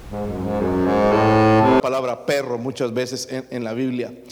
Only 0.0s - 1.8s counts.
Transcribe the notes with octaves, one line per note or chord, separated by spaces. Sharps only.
G#2
F#2
G#2
F#2
G#2
A2
C3